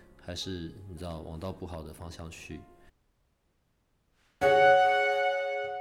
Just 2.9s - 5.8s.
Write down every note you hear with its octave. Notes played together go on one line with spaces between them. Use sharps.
G#4 C#5 F#5